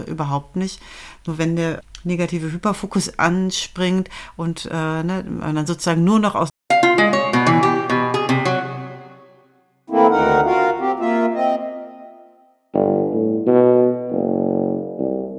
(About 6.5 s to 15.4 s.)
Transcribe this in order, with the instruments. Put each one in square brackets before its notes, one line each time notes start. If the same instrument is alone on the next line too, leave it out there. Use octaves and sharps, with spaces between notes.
[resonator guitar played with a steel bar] F5
F4
G#3
C#5
B2
E3
G4
B2
G#4
C3
F#3
[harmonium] E3 A3 A#3 C4 E4
D2 D#3 D#4 A#4 F#5
F4 F#4 A#4 F5
C4 G4
A#3 F4 E5
C4 D#5
[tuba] G1
A2
B2
F#1
C2